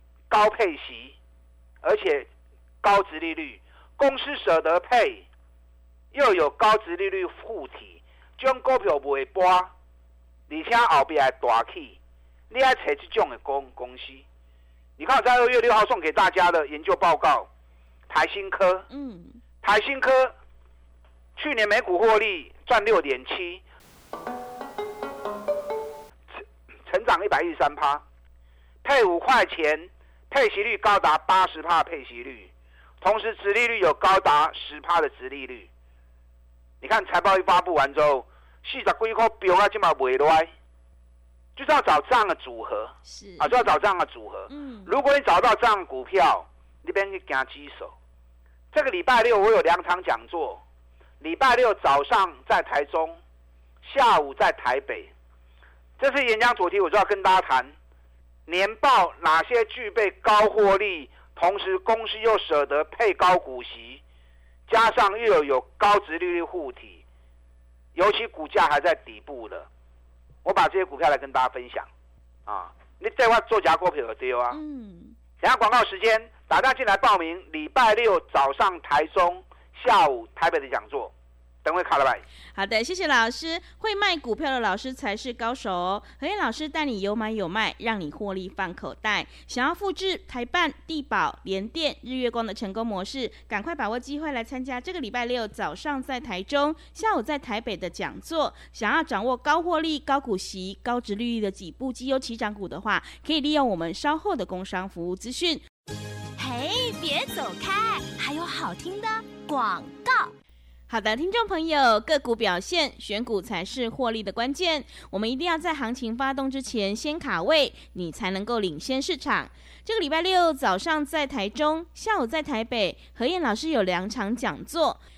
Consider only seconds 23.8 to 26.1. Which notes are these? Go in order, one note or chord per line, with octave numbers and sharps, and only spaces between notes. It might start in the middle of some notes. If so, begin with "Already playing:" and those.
E3
B3
C#4
G#4
C#4
G#3
D5
A4